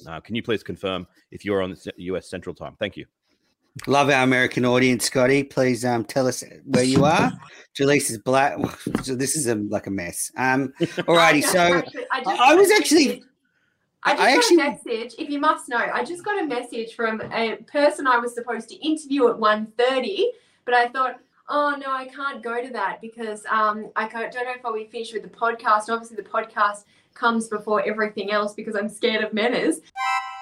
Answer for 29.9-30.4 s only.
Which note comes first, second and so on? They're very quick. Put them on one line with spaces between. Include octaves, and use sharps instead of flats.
G5 C6 B5 E6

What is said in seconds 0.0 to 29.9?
Uh, can you please confirm if you're on the US Central Time? Thank you. Love our American audience, Scotty. Please um, tell us where you are. Jaleese is black. So this is a, like a mess. Um, alrighty, so actually- I, I was actually- I just I got actually- a message. If you must know, I just got a message from a person I was supposed to interview at 1.30, but I thought, oh no, I can't go to that because um, I can't, don't know if I'll be finished with the podcast. And obviously, the podcast comes before everything else because I'm scared of manners.